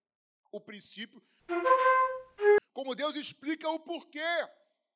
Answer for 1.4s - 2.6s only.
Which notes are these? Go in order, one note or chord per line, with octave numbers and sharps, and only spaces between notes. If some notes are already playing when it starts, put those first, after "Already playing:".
F4
C5
C5
G#4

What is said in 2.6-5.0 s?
como Deus explica o porquê.